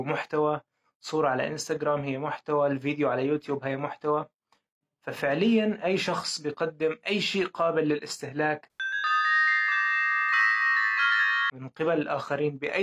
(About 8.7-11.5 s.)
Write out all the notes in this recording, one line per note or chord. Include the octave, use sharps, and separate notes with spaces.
G6
G#6
D#6 G6 A6
A#6
C7
D6 G6
A#6
C#6 E6 G6 B6
A#6
A6
C#6 F6 G#6
A6
G#6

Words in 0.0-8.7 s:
محتوى، صورة على إنستغرام هي محتوى، الفيديو على يوتيوب هي محتوى، ففعليا أي شخص بيقدم أي شيء قابل للاستهلاك